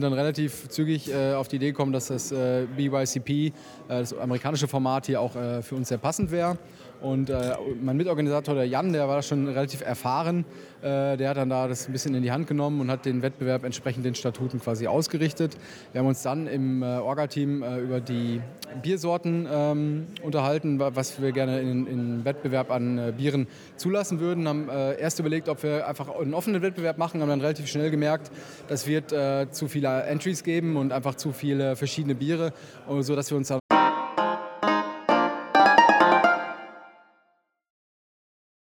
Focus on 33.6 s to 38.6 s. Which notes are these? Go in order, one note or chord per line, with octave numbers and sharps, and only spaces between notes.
D#3 G3 C4 D#4
F3 G#3
G#3 D#4
F3 A#3 D4
G3 D4 G5
G#5
A#5
G#5
F3 G#3
G5
F5